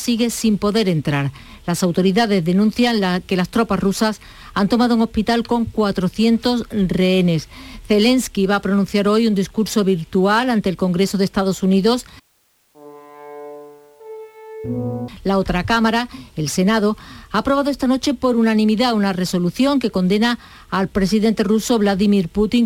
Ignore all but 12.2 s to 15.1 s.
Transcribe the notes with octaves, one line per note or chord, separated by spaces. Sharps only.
D3
A4
A#2 F#3 B3